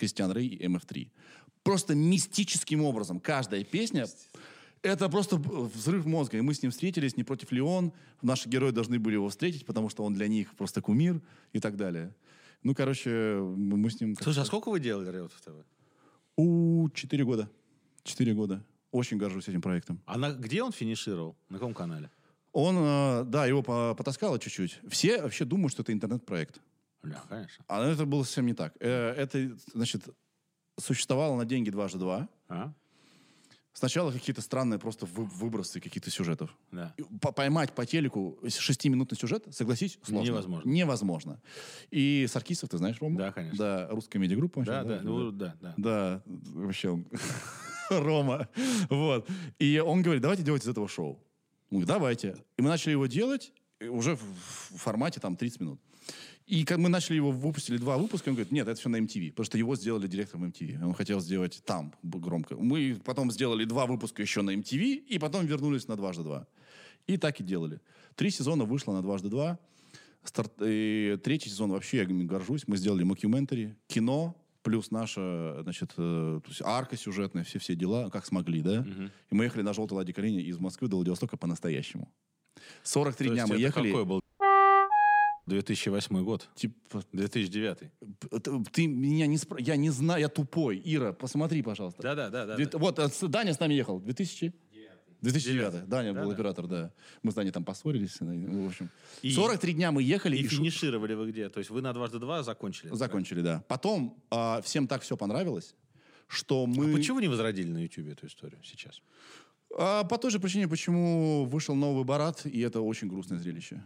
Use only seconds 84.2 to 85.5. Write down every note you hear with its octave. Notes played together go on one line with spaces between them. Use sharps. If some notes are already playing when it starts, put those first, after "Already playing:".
G4
G#5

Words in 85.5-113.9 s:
2008 год? Типа, 2009. ты, ты меня не спр... Я не знаю, я тупой. Ира, посмотри, пожалуйста. Да, да, да, да. Две- да. Вот, э, с- Даня с нами ехал. 2000? 2009. Даня Да, был да. оператор, да. Мы с Даней там поссорились. ну, В общем. И- 43 дня мы ехали. И шу- финишировали вы где? То есть вы на дважды два закончили? Закончили, да. Потом а, всем так все понравилось, что мы... проект? Почему не возродили на Ютубе эту историю сейчас? А, по той же причине, почему вышел новый Барат, и это очень грустное зрелище.